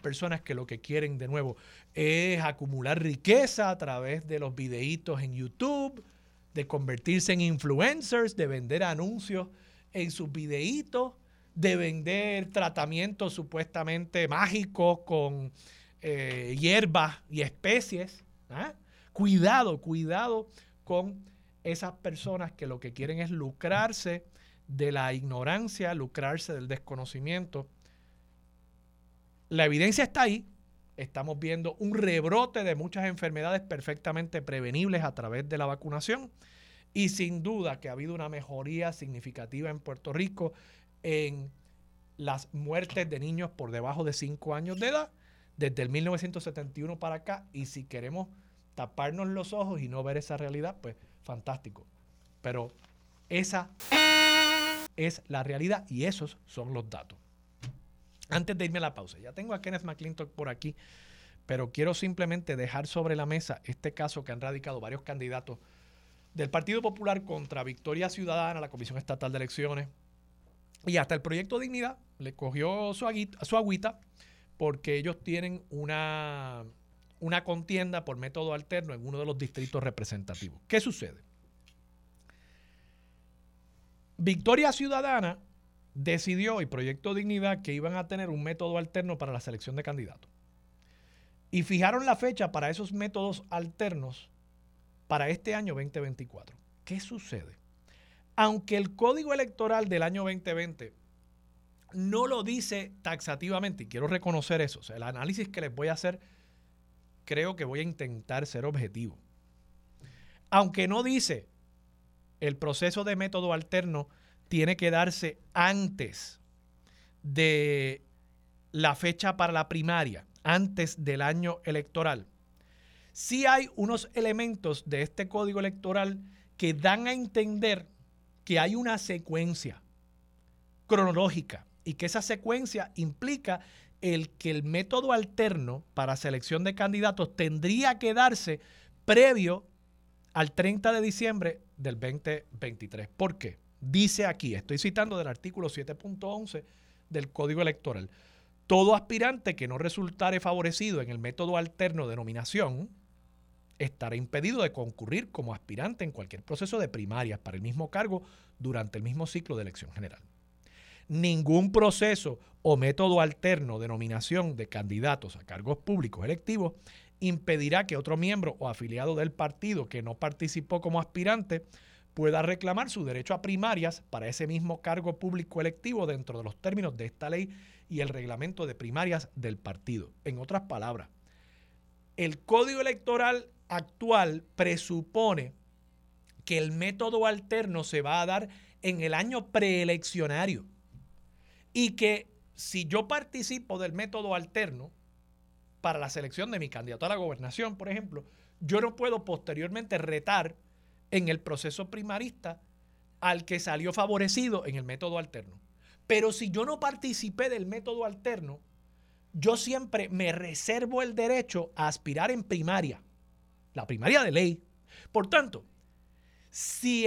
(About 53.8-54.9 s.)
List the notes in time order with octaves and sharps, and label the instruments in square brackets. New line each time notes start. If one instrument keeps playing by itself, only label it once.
[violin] D#4 F#6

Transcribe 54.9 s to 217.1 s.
es la realidad y esos son los datos. Antes de irme a la pausa, ya tengo a Kenneth McClintock por aquí, pero quiero simplemente dejar sobre la mesa este caso que han radicado varios candidatos del Partido Popular contra Victoria Ciudadana, la Comisión Estatal de Elecciones, y hasta el Proyecto Dignidad le cogió su, su agüita porque ellos tienen una contienda por método alterno en uno de los distritos representativos. ¿Qué sucede? Victoria Ciudadana decidió y Proyecto Dignidad que iban a tener un método alterno para la selección de candidatos. Y fijaron la fecha para esos métodos alternos para este año 2024. ¿Qué sucede? Aunque el código electoral del año 2020 no lo dice taxativamente, y quiero reconocer eso, el análisis que les voy a hacer, creo que voy a intentar ser objetivo. Aunque no dice el proceso de método alterno tiene que darse antes de la fecha para la primaria, antes del año electoral. Sí hay unos elementos de este código electoral que dan a entender que hay una secuencia cronológica y que esa secuencia implica el que el método alterno para selección de candidatos tendría que darse previo al 30 de diciembre del 2023. ¿Por qué? Dice aquí, estoy citando del artículo 7.11 del Código Electoral, todo aspirante que no resultare favorecido en el método alterno de nominación estará impedido de concurrir como aspirante en cualquier proceso de primarias para el mismo cargo durante el mismo ciclo de elección general. Ningún proceso o método alterno de nominación de candidatos a cargos públicos electivos impedirá que otro miembro o afiliado del partido que no participó como aspirante pueda reclamar su derecho a primarias para ese mismo cargo público electivo dentro de los términos de esta ley y el reglamento de primarias del partido. En otras palabras, el código electoral actual presupone que el método alterno se va a dar en el año preeleccionario y que si yo participo del método alterno, para la selección de mi candidato a la gobernación, por ejemplo, yo no puedo posteriormente retar en el proceso primarista al que salió favorecido en el método alterno. Pero si yo no participé del método alterno, yo siempre me reservo el derecho a aspirar en primaria, la primaria de ley. Por tanto, si